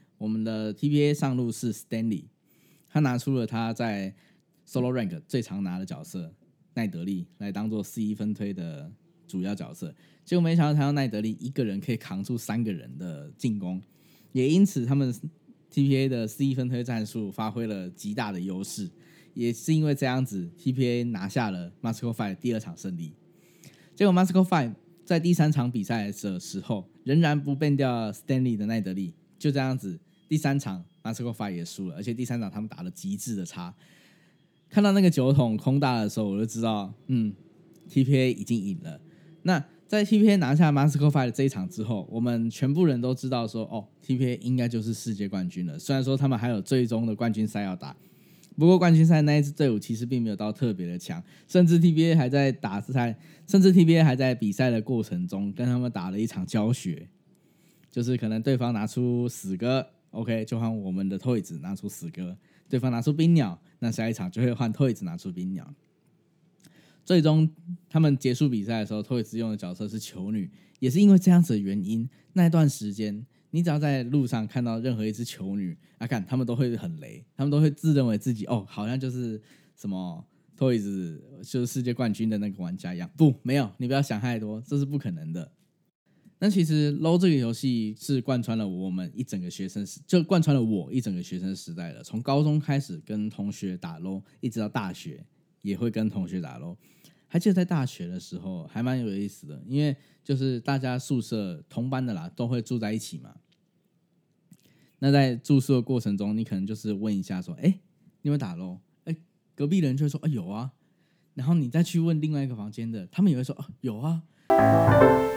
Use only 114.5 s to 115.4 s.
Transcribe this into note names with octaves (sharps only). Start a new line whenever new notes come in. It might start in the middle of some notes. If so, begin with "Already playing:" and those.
Already playing: E4 G4
A1
E3
C2 D5
C3 A4 C5